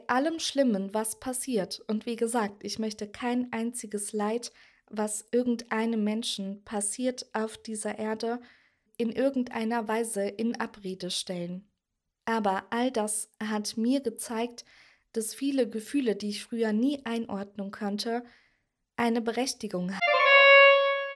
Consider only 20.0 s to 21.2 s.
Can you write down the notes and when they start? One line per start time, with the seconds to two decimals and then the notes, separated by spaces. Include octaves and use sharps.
20.02 F5
20.08 D5
20.14 C5
20.19 C#6
20.25 C#5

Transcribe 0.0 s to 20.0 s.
allem Schlimmen, was passiert, und wie gesagt, ich möchte kein einziges Leid, was irgendeinem Menschen passiert auf dieser Erde, in irgendeiner Weise in Abrede stellen. Aber all das hat mir gezeigt, dass viele Gefühle, die ich früher nie einordnen konnte, eine Berechtigung